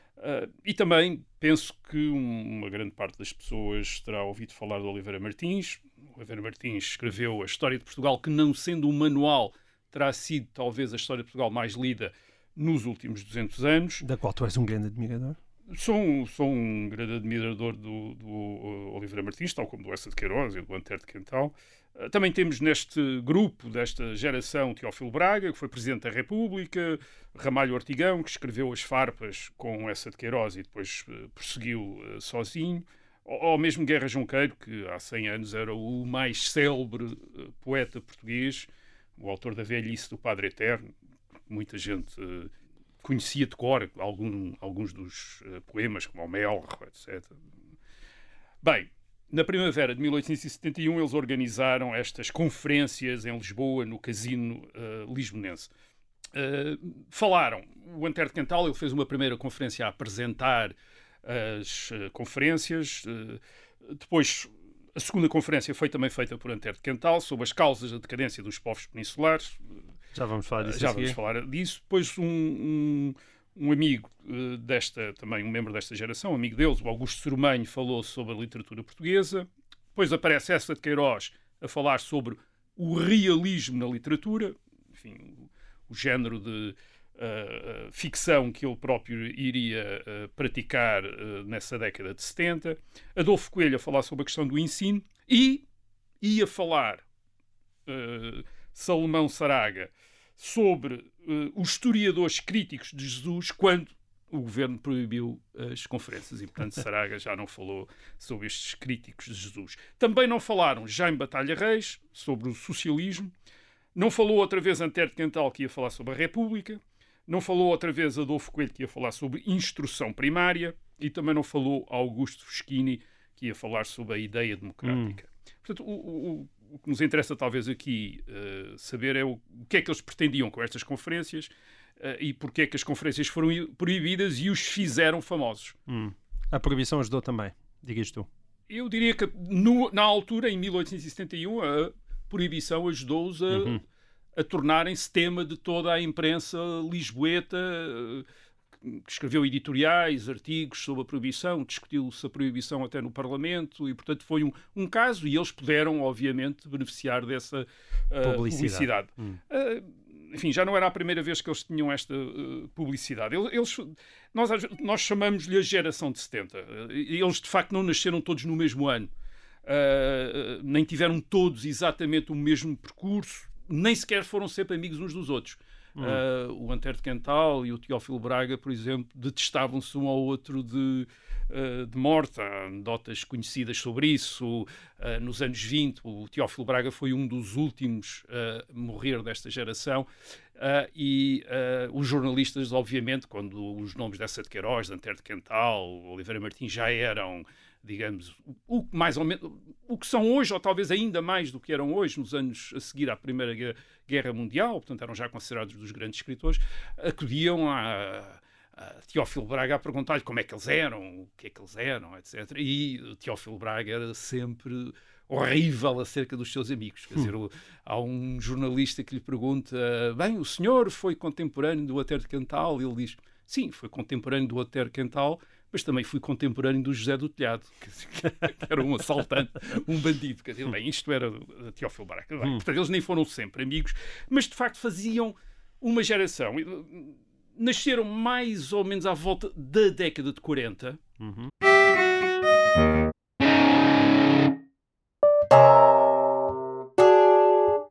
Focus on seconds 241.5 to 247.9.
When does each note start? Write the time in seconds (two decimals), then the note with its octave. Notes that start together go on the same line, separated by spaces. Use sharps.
241.62 G4 E5
241.96 F#4
242.43 D#5
242.75 D#2
243.41 C#3 D#4
245.23 D5
245.51 C3 A#4 C#5 D#5 E5 G#5
246.98 D4 F#4 G#4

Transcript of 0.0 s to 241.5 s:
Uh, e também penso que um- uma grande parte das pessoas terá ouvido falar do Oliveira Martins. Oliveira Martins escreveu a História de Portugal, que não sendo um manual, terá sido talvez a História de Portugal mais lida nos últimos 200 anos. Da qual tu és um grande admirador? Sou, um- sou um grande admirador do, do, uh, Oliveira Martins, tal como do Essa de Queiroz e do Antero de Quental. Uh, também temos neste grupo, desta geração, Teófilo Braga, que foi Presidente da República, Ramalho Ortigão, que escreveu as farpas com Essa de Queiroz e depois uh, prosseguiu sozinho. Ou, mesmo Guerra Junqueiro, que há 100 anos era o mais célebre poeta português, o autor da Velhice do Padre Eterno. Muita gente conhecia de cor algum, alguns dos eh, poemas, como o Melro, etc. Bem, na primavera de 1871 eles organizaram estas conferências em Lisboa, no Casino eh, Lisbonense. Eh, falaram, o Antero de Quental ele fez uma primeira conferência a apresentar as eh, conferências, eh, depois a segunda conferência foi também feita por Antero de Quental sobre as causas da decadência dos povos peninsulares, Já vamos falar disso. já a seguir. vamos falar disso. Depois um, um, um amigo eh, desta, também um membro desta geração, um amigo deles, o Augusto Sormanho, falou sobre a literatura portuguesa. Depois aparece essa de Queiroz a falar sobre o realismo na literatura, enfim, o, o género de eh, ficção que ele próprio iria eh, praticar eh, nessa década de 70. Adolfo Coelho a falar sobre a questão do ensino e ia falar Salomão Saraga sobre os historiadores críticos de Jesus quando o governo proibiu as conferências e, portanto, Saraga já não falou sobre estes críticos de Jesus. Também não falaram Jaime Batalha Reis sobre o socialismo, não falou outra vez Antero de Quental que ia falar sobre a República, não falou outra vez Adolfo Coelho que ia falar sobre instrução primária e também não falou Augusto Foschini que ia falar sobre a ideia democrática. Portanto, o, o- o que nos interessa talvez aqui eh, saber é o, o que é que eles pretendiam com estas conferências eh, e porque é que as conferências foram proibidas e os fizeram famosos. A proibição ajudou também, digas tu. Eu diria que no- na altura, em 1871, a proibição ajudou-os a, a tornarem-se tema de toda a imprensa lisboeta, eh, que escreveu editoriais, artigos sobre a proibição, discutiu-se a proibição até no Parlamento, e portanto foi um, um caso, e eles puderam, obviamente, beneficiar dessa eh, Publicidade. publicidade. Eh, enfim, já não era a primeira vez que eles tinham esta eh, publicidade. Eles, nós, nós chamamos-lhe a geração de 70. Eh, Eles, de facto, não nasceram todos no mesmo ano. uh, nem tiveram todos exatamente o mesmo percurso, nem sequer foram sempre amigos uns dos outros. Uh, o Antero de Quental e o Teófilo Braga, por exemplo, detestavam-se um ao outro de, uh, de morte. Há anedotas conhecidas sobre isso. Uh, nos anos 20, o Teófilo Braga foi um dos últimos a morrer desta geração. e os jornalistas, obviamente, quando os nomes dessa de Queiroz, de Antero de Quental, Oliveira Martins já eram digamos, o, mais ou menos, o que são hoje, ou talvez ainda mais do que eram hoje, nos anos a seguir à Primeira Guerra Mundial, portanto eram já considerados dos grandes escritores, acudiam a, a Teófilo Braga a perguntar-lhe como é que eles eram, o que é que eles eram, etc. E Teófilo Braga era sempre horrível acerca dos seus amigos. Quer dizer, hum. há um jornalista que lhe pergunta: bem, o senhor foi contemporâneo do Otero de Cantal? E ele diz: sim, foi contemporâneo do Otero Cantal mas também fui contemporâneo do José do Telhado, que era um assaltante, um bandido. Quer dizer, bem, isto era Teófilo Baraca. Hum. Portanto, eles nem foram sempre amigos, mas de facto faziam uma geração. Nasceram mais ou menos à volta da década de 40, uhum.